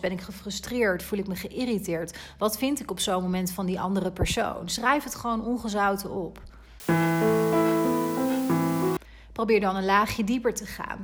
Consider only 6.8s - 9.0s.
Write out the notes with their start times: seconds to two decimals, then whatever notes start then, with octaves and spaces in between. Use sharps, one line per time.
6.89 E3
7.21 A3
7.53 E4
7.85 B3
8.17 C4
8.49 E3
8.82 F#4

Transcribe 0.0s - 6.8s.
Ben ik gefrustreerd? Voel ik me geïrriteerd? Wat vind ik op zo'n moment van die andere persoon? Schrijf het gewoon ongezouten op.